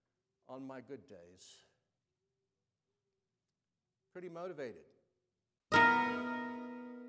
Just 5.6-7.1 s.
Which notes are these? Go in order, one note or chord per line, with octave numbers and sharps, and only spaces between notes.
B3 E4 A#4 D#5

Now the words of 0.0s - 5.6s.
on my good days, pretty motivated